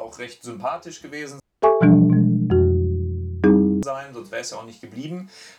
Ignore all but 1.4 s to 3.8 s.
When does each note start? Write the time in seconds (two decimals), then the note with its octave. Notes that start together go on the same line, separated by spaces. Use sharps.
1.62 G4 A4 E5 G#5 C#6 D6
1.81 B2 E3 F3 G3 D4
2.10 B2 G#3
2.50 F2 F#4
3.44 G3 C4 D#4 E4 G#4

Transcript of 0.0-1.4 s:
auch recht sympathisch gewesen